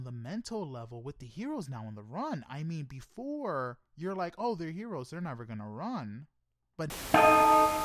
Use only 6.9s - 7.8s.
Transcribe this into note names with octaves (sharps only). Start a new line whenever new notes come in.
D#4 A4 D#5